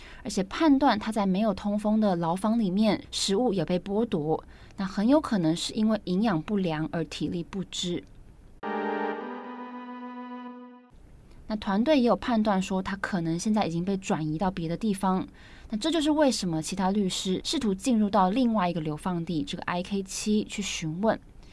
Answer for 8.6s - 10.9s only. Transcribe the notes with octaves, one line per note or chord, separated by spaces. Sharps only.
G#3 A3 D4 G4 A#4
B3
B3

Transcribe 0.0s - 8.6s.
而且判断他在没有通风的牢房里面，食物也被剥夺，那很有可能是因为营养不良而体力不支。